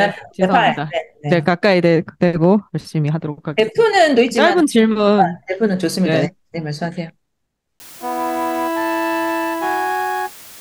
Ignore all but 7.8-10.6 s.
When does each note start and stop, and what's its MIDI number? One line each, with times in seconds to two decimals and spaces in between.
8.02 8.67 59
8.02 9.97 64
8.76 9.54 81
9.61 10.26 66
9.61 10.26 80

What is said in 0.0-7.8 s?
네, 죄송합니다. 네, 네. 네, 가까이 대, 대고 열심히 하도록 하겠습니다. 대푸는도 있지만, 짧은 질문, 대푸는 좋습니다. 네. 네, 네, 말씀하세요.